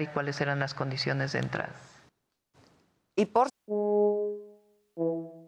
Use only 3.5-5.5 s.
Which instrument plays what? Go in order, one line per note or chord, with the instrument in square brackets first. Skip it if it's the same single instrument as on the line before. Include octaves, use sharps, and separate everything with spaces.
[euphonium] G#3
E3